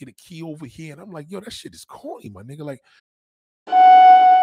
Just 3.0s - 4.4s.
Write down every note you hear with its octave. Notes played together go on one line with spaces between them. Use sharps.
F#5